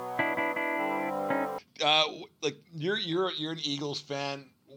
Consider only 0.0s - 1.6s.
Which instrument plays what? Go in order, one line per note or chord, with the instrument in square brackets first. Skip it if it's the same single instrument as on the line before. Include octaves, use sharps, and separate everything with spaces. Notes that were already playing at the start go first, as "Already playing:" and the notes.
Already playing: [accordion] B2 F#3 B3
[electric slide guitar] D4 E4
D4 E4
D4 E4
[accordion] G2 D3 G3 C4
[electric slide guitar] C#4 D#4